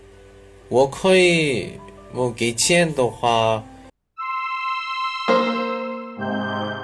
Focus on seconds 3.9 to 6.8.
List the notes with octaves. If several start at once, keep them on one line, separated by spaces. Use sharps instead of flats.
C6 E6
A#3 C5
G#2 C3 G6